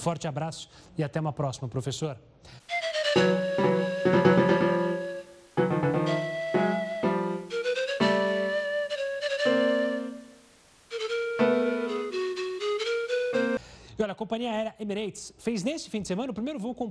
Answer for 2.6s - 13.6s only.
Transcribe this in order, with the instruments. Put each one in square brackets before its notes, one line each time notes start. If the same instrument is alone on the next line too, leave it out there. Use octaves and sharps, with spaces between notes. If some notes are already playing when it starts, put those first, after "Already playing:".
[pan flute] F5
E5
D#5
D5
[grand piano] E3 F#3 [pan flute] C#5
[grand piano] G3
E3 F#3
F#3
F3 G3
E3 F#3
F3 G3
F3 G3
F3 G3
E3 F#3
D#3 F3
D3 E3
D#3 F3
[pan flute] E5
[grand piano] F#3 G#3
F3 G3
[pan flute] A#4
B4
C5
C#5
[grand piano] G3 A3 [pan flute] D5
[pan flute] D5
C#5
D5
C#5
D5
[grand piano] A#3 C4
[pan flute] A#4
A4
A#4
[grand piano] A3 B3
[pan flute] G#4
F#4
F#4
G#4
A4
A#4
B4
[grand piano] A#3 C4 [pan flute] C5